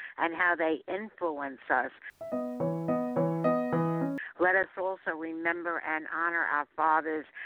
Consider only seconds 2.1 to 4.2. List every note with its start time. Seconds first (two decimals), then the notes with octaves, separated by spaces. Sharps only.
2.21 E5
2.32 B3 D#5
2.60 E3 C#5
2.88 B3 D#5
3.16 E3 C#5
3.44 B3 D#5
3.72 E3
4.01 C#4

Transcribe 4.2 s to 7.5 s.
Let us also remember and honor our fathers